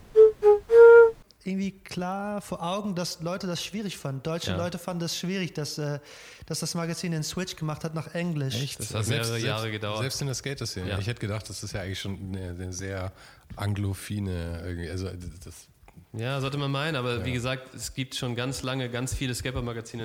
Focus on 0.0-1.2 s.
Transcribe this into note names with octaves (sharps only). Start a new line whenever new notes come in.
A4
G#4
A#4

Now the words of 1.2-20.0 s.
irgendwie klar vor Augen, dass Leute das schwierig fanden. Deutsche Ja. Leute fanden das schwierig, dass, äh, dass das Magazin den Switch gemacht hat nach Englisch. Das hat mehrere Jahre gedauert. Selbst in der Skater-Szene. Ja. Ich hätte gedacht, das ist ja eigentlich schon eine, eine sehr anglophine, irgendwie, also das, Ja, sollte man meinen, aber Ja. wie gesagt, es gibt schon ganz lange ganz viele Skater-Magazine